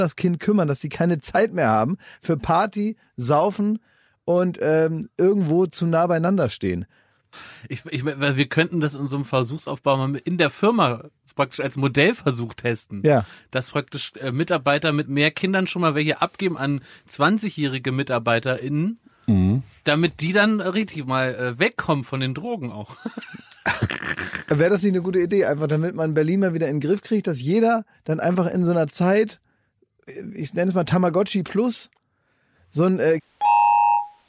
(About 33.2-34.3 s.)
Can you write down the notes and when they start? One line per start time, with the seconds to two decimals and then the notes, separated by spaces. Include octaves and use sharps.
33.41 G#5 A#5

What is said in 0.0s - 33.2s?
das Kind kümmern, dass sie keine Zeit mehr haben für Party, Saufen und ähm, irgendwo zu nah beieinander stehen. Ich, ich, weil wir könnten das in so einem Versuchsaufbau mal in der Firma praktisch als Modellversuch testen. Ja. Dass praktisch äh, Mitarbeiter mit mehr Kindern schon mal welche abgeben an 20-jährige MitarbeiterInnen, damit die dann richtig mal äh, wegkommen von den Drogen auch. Wäre das nicht eine gute Idee, einfach damit man Berlin mal wieder in den Griff kriegt, dass jeder dann einfach in so einer Zeit, ich nenne es mal Tamagotchi Plus, so ein äh,